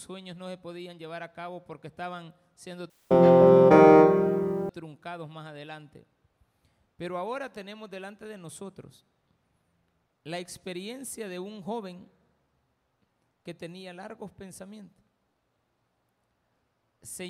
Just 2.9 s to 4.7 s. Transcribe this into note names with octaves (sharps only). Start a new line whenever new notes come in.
C3 F3
G3
D#3 G3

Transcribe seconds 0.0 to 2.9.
sueños no se podían llevar a cabo porque estaban siendo